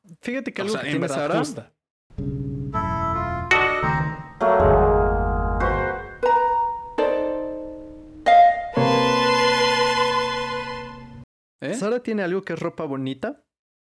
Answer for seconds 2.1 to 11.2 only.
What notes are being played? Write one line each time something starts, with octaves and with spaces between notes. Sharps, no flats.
B1 G2 C#3
E1 F#2 A2 E4 A4
F4
D4 F#4 A4 D#5
C#2 D#3 A3 C4 C5 A#5
F#3 A3 A#3
G1 E2 G#3
F#4 B4 C5
B4 A#5
D#4 A4 C5 D5
D#5 F5
C3 A#3 B4 C#5 A5 C6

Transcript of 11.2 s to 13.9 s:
¿Eh? Sara tiene algo que es ropa bonita,